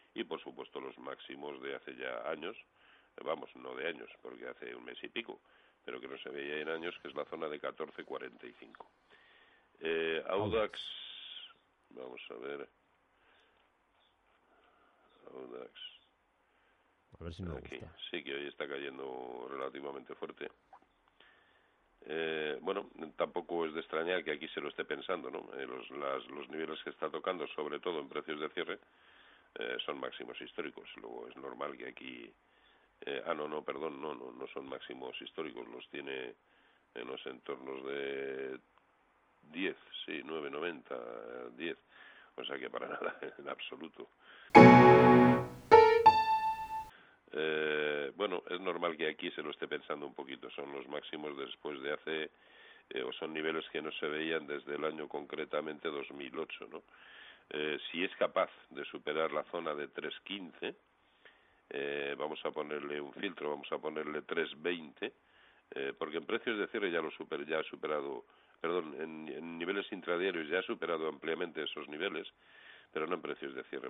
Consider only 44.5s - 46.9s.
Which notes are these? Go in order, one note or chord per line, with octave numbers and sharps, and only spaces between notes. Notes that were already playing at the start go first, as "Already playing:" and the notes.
F1 B2 F#3 A3 G#5 C#7
A4 A#4
A5